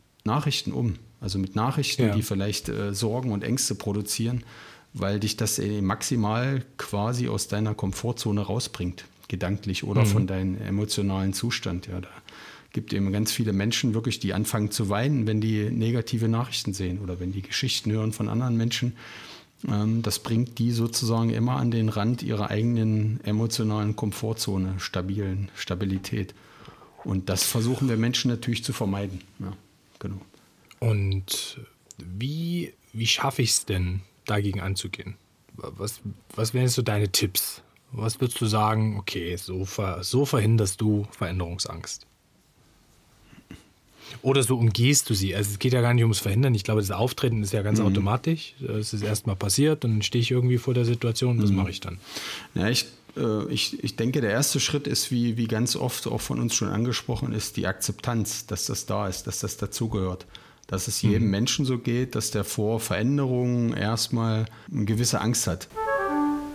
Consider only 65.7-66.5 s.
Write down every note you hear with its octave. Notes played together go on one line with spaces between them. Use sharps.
A4
C#5
G4
D4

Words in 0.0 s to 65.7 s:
Nachrichten um. Also mit Nachrichten, ja. die vielleicht äh, Sorgen und Ängste produzieren, weil dich das äh, maximal quasi aus deiner Komfortzone rausbringt gedanklich oder mhm. von deinem emotionalen Zustand. Ja, da gibt eben ganz viele Menschen wirklich, die anfangen zu weinen, wenn die negative Nachrichten sehen oder wenn die Geschichten hören von anderen Menschen. Ähm, das bringt die sozusagen immer an den Rand ihrer eigenen emotionalen Komfortzone, stabilen Stabilität. Und das versuchen wir Menschen natürlich zu vermeiden. Ja, genau. Und wie, wie schaffe ich es denn, dagegen anzugehen? Was, was wären so deine Tipps? Was würdest du sagen, okay, so, ver, so verhinderst du Veränderungsangst? Oder so umgehst du sie. Also es geht ja gar nicht ums Verhindern. Ich glaube, das Auftreten ist ja ganz mhm. automatisch. Es ist erstmal passiert und dann stehe ich irgendwie vor der Situation. Was mhm. mache ich dann? Ja, ich, äh, ich, ich denke, der erste Schritt ist, wie, wie ganz oft auch von uns schon angesprochen ist, die Akzeptanz, dass das da ist, dass das dazugehört dass es jedem mhm. Menschen so geht, dass der vor Veränderungen erstmal eine gewisse Angst hat.